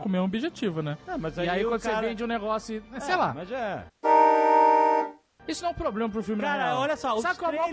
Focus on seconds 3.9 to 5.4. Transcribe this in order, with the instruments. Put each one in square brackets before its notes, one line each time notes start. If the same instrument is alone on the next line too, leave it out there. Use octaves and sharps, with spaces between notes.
[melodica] D4 D#4 G4 A#4